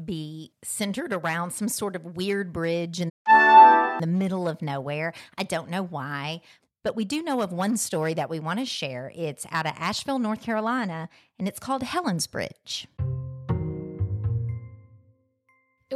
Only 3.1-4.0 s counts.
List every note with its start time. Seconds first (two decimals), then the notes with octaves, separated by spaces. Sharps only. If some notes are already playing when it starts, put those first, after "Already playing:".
3.28 A3 D4 F#4 A5
3.57 B3 E4 G4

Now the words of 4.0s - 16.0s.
the middle of nowhere. I don't know why, but we do know of one story that we want to share. It's out of Asheville, North Carolina, and it's called Helen's Bridge. It